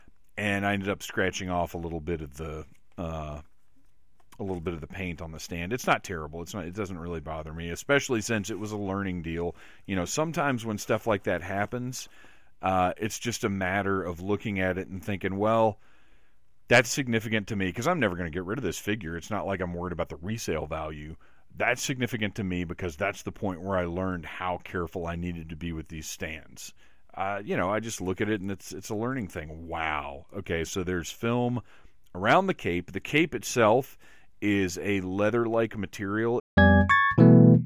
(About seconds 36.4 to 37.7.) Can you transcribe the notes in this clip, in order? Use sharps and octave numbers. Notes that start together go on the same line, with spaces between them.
F2 G3 B3 D5 G#5 G#6
C#6 G#6 A6
B2 E3 G3 A3 B3